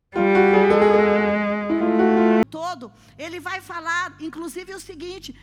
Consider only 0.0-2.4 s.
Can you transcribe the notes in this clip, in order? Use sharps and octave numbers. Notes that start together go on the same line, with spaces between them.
G3 F4
F#4
G#4
G#3 A4
G#4
A4
E4
A3 F4
F#4
F4